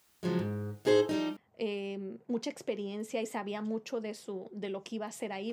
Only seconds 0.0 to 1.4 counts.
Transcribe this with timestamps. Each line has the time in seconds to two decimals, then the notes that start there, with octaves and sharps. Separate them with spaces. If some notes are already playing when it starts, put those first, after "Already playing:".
0.23 C#3 F3 F#3 G#3
0.39 G#2
0.85 A2 D#4 G#4 A#4 C5
1.09 F3 G3 D#4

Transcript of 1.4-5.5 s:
Em, mucha experiencia y sabía mucho de su de lo que iba a hacer ahí,